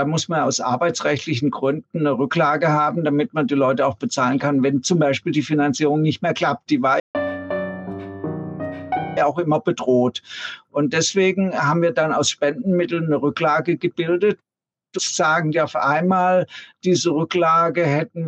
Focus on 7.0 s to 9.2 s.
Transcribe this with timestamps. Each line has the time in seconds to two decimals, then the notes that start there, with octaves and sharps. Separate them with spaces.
7.15 F#2 D5
7.50 F#3 D5
7.87 G2
8.24 D#3 F#3
8.60 F#2 D#5
8.92 F#5
8.96 D#3 F#3 G5